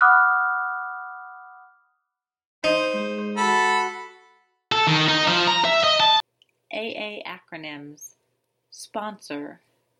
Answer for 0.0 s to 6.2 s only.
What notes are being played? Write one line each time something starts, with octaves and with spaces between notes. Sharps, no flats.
F#5 B5 D6 D#6 F6 F#6
D#4 C5
G#3 C5
F#4 A4 B5
A4
D#3
D#4
F3
A#5
E5
D#5
A5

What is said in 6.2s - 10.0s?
AA acronyms Sponsor